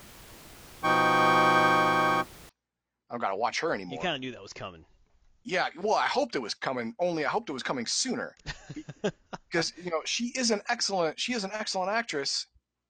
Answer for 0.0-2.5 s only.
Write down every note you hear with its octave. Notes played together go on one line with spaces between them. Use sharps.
B2 F3 D#4 G5 C#6